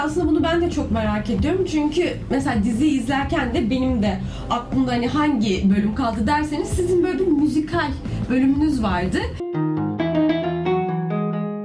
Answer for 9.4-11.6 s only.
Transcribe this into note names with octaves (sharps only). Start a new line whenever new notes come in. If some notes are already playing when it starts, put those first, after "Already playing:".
Already playing: F4
D#3
G#2
E2 E4
D#4
E2
E4
E2 F4
F#3 F#4
E3
G#3
G#3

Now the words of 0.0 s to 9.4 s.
Aslında bunu ben de çok merak ediyorum. Çünkü mesela dizi izlerken de benim de aklımda hani hangi bölüm kaldı derseniz sizin böyle bir müzikal bölümünüz vardı.